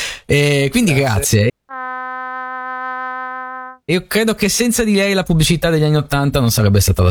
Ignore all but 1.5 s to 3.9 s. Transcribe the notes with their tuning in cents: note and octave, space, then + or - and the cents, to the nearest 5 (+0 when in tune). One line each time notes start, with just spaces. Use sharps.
C4 -40